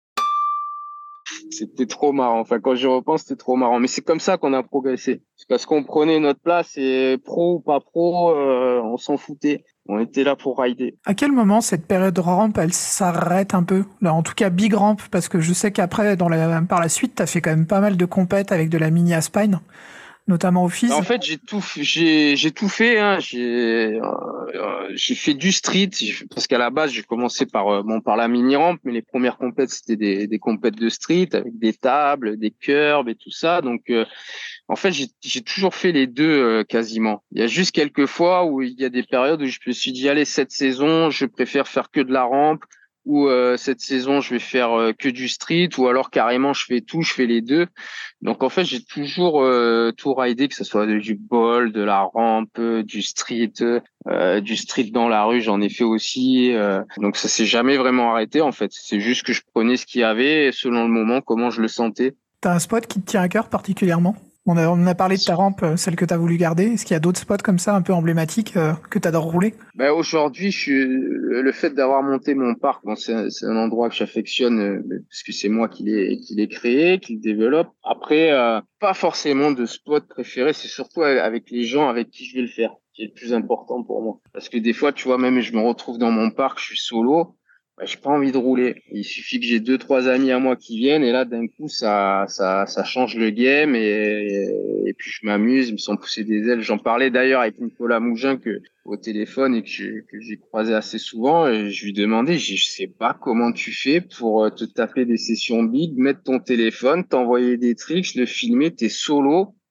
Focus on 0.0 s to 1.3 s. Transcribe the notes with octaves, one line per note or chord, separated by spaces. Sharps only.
D6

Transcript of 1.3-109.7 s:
C'était trop marrant. Enfin, quand je repense, c'était trop marrant. Mais c'est comme ça qu'on a progressé. Parce qu'on prenait notre place et pro ou pas pro, euh, on s'en foutait. On était là pour rider. À quel moment cette période de rampe, elle s'arrête un peu? Là, En tout cas, big ramp, parce que je sais qu'après, dans la, par la suite, tu as fait quand même pas mal de compètes avec de la mini Aspine notamment au FIS En fait, j'ai tout, j'ai, j'ai tout fait. Hein. J'ai, euh, j'ai fait du street parce qu'à la base, j'ai commencé par euh, bon par la mini rampe, mais les premières compètes c'était des, des compètes de street avec des tables, des curbs et tout ça. Donc, euh, en fait, j'ai, j'ai toujours fait les deux quasiment. Il y a juste quelques fois où il y a des périodes où je me suis dit allez cette saison, je préfère faire que de la rampe ou euh, cette saison je vais faire euh, que du street ou alors carrément je fais tout, je fais les deux. Donc en fait j'ai toujours euh, tout ridé que ce soit du ball, de la rampe, du street, du street dans la rue j'en ai fait aussi. donc ça s'est jamais vraiment arrêté en fait. C'est juste que je prenais ce qu'il y avait selon le moment comment je le sentais. T'as un spot qui te tient à cœur particulièrement? On a, parlé de ta rampe, euh, celle que tu as voulu garder. Est-ce qu'il y a d'autres spots comme ça, un peu emblématiques, euh, que tu adores rouler? Ben Aujourd'hui, je le fait d'avoir monté mon parc, c'est un endroit que j'affectionne euh, parce que c'est moi qui l'ai qui l'ai créé, qui le développe. Après, pas forcément de spot préféré, c'est surtout avec les gens avec qui je vais le faire qui est le plus important pour moi. Parce que des fois, tu vois, même je me retrouve dans mon parc, je suis solo, bah, j'ai pas envie de rouler. Il suffit que j'ai deux trois amis à moi qui viennent et là d'un coup ça ça ça change le game et et, puis je m'amuse, ils me sont poussés des ailes. J'en parlais d'ailleurs avec Nicolas Mougin que au téléphone et que j'ai que j'ai croisé assez souvent et je lui demandais je sais pas comment tu fais pour euh, te taper des sessions big, mettre ton téléphone, t'envoyer des tricks, le filmer, t'es solo.